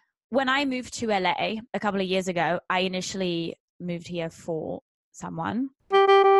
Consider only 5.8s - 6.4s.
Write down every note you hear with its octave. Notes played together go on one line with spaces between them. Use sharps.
G4
G4
G4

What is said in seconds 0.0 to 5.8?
when I moved to LA a couple of years ago, I initially moved here for someone.